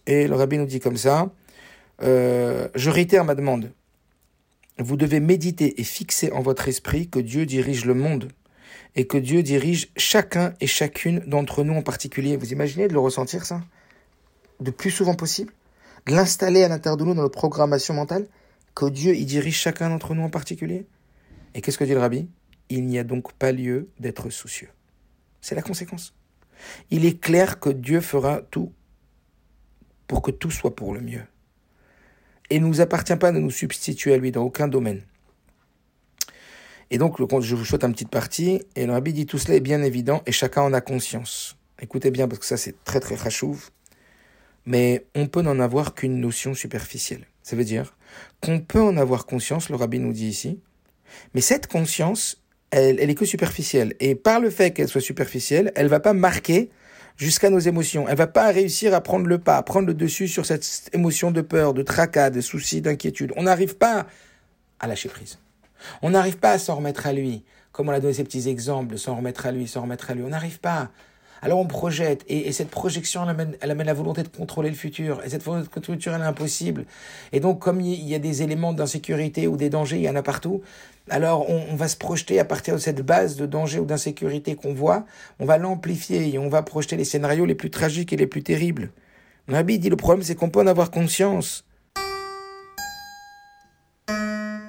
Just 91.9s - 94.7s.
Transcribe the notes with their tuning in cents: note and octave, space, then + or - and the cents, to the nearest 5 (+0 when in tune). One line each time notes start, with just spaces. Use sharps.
G4 -10
G#5 -40
G#3 +35